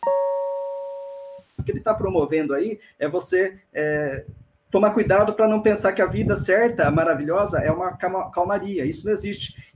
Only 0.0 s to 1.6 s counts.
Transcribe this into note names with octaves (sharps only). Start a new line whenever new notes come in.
C#5 A#5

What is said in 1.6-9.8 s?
O que ele está promovendo aí é você é, tomar cuidado para não pensar que a vida certa, maravilhosa, é uma calmaria. Isso não existe.